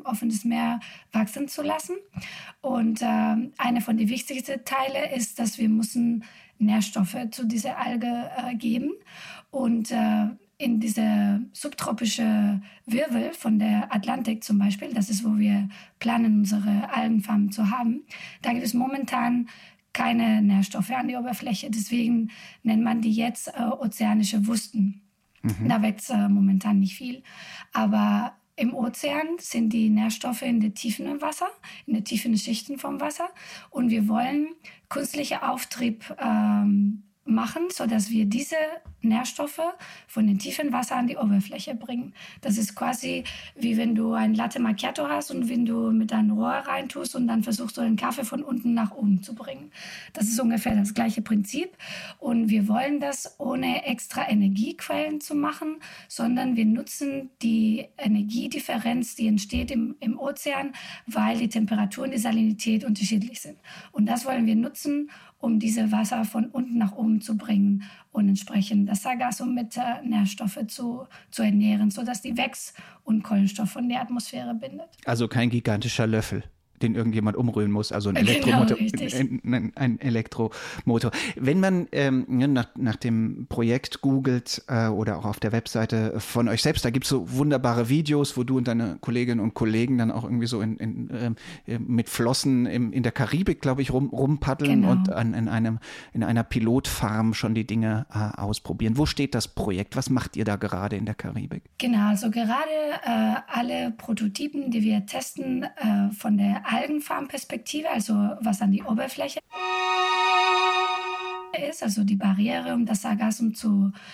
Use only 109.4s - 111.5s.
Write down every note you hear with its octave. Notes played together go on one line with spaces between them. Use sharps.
F#4 A#5 D#6